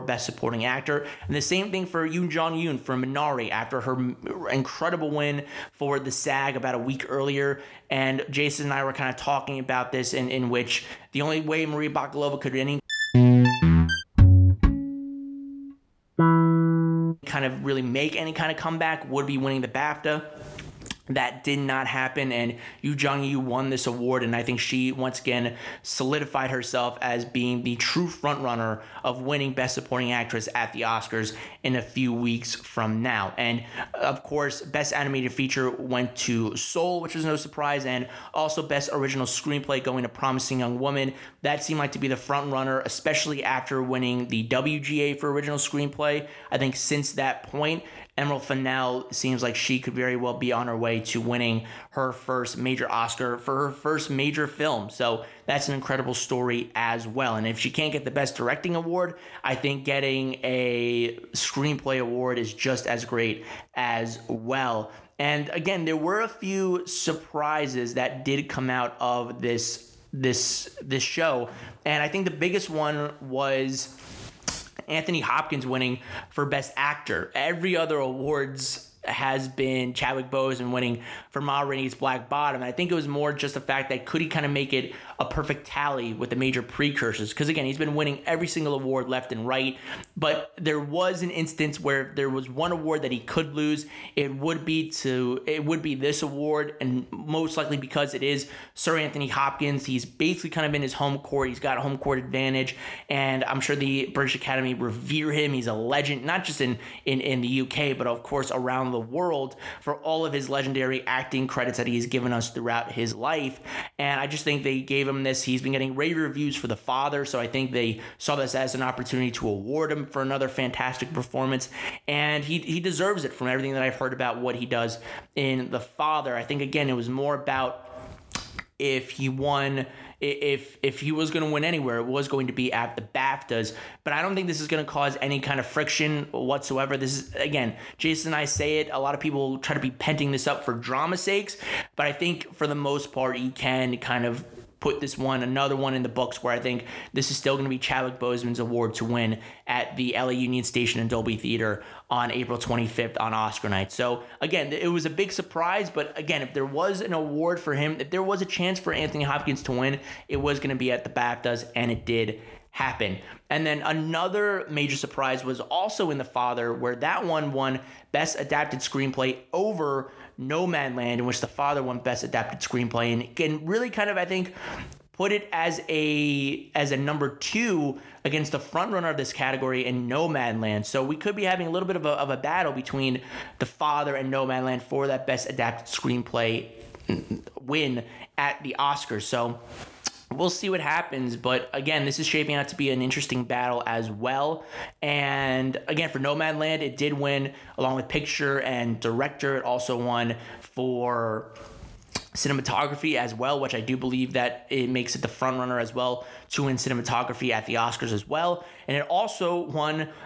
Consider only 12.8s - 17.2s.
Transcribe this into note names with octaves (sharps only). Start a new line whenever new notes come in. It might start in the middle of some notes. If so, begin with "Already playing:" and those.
A6
B2
A5
E2
G6
F#2
C#4
E3